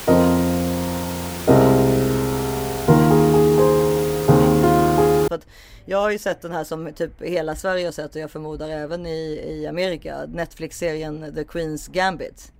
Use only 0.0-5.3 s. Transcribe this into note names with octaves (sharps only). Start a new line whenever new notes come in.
F2 F3 C4 A#4 D#5
C2 C3 G#3 C4 A#4 D#5
D#2 D#3 A#3 F4 A#4
G#4
G#4
G#4 C5
D#2 D#3 C4 G#4
F4
G#4